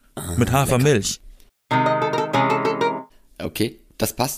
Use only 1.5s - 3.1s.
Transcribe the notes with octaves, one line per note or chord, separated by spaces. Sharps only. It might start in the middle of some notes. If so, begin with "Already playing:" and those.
C3 D#3 G#3
D#5
A4
A#4
A4
C3 E3 G#3 C#4 G#4
A4
A4
A#4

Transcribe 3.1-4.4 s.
Okay, das passt.